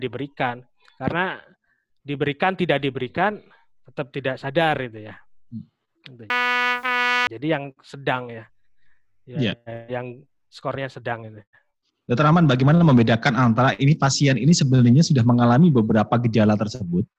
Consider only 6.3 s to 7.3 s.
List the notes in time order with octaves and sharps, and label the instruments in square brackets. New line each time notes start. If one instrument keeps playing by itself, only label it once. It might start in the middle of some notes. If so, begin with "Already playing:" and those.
Already playing: [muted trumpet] B3
B3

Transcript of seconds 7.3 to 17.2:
jadi yang sedang ya, Ya. ya yang skornya sedang itu Dokter Rahman, bagaimana membedakan antara ini pasien ini sebenarnya sudah mengalami beberapa gejala tersebut,